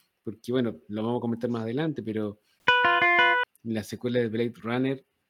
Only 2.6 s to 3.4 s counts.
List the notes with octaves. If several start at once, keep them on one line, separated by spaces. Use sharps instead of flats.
B4
F4
F4
B4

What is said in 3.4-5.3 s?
la secuela de Blade Runner